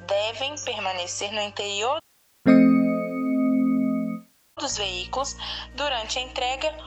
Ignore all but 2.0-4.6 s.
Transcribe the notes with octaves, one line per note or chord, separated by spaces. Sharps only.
F3 A3 C4 D#5 D#6 C#7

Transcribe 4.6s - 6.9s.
dos veículos durante a entrega